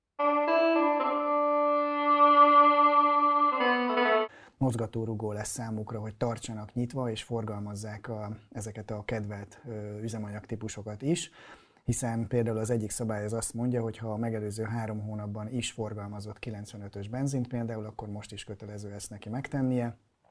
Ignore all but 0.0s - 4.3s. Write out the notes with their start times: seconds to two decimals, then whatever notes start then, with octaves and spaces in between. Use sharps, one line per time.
0.19 D4
0.47 E4
0.75 D4
0.99 C4
1.04 D4
3.52 C4
3.60 B3
3.89 A3
3.97 B3
4.05 A3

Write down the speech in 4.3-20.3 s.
mozgatórugó lesz számukra, hogy tartsanak nyitva és forgalmazzák a, ezeket a kedvelt üzemanyagtípusokat is hiszen például az egyik szabály az azt mondja, hogy ha a megelőző három hónapban is forgalmazott 95-ös benzint például, akkor most is kötelező ezt neki megtennie,